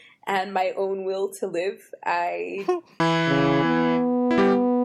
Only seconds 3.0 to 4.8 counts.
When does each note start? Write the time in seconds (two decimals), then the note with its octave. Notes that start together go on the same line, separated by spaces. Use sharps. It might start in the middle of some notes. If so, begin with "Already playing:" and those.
Already playing: E3 E4
3.27 C#3
3.64 B3
4.31 E4
4.38 G3 G4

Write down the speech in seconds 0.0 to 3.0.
and my own will to live, I